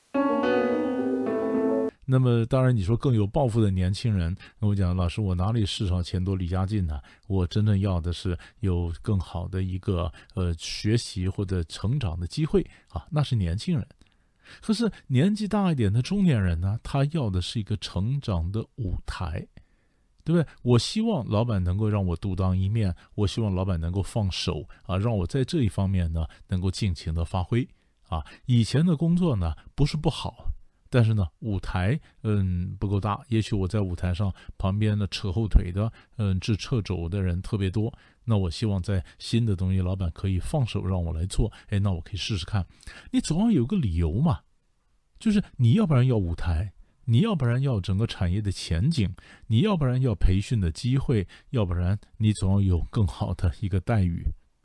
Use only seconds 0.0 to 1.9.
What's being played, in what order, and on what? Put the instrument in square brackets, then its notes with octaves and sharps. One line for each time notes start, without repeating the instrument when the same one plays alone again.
[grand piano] C#4 [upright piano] D4
[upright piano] A#3
[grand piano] B3 [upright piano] F#4
[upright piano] A#3
D#4
C4
G4
A#4
[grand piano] A3 [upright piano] E4
[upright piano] C4
[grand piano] A3 [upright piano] A4
[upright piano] C#5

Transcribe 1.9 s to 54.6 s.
那么当然你说更有抱负的年轻人，那我讲老师，我哪里事少钱多离家近呢？我真正要的是有更好的一个呃学习或者成长的机会啊，那是年轻人。可是年纪大一点的中年人呢，他要的是一个成长的舞台。对不对？我希望老板能够让我独当一面，我希望老板能够放手啊，让我在这一方面呢能够尽情的发挥啊。以前的工作呢不是不好，但是呢舞台嗯不够大，也许我在舞台上旁边的扯后腿的嗯治掣肘的人特别多，那我希望在新的东西老板可以放手让我来做，哎，那我可以试试看。你总要有个理由嘛，就是你要不然要舞台。你要不然要整个产业的前景，你要不然要培训的机会，要不然你总要有更好的一个待遇。